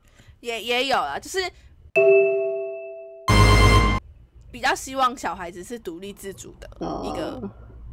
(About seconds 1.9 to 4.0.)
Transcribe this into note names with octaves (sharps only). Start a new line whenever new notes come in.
G4 E5 E7
G#1 G#2 C6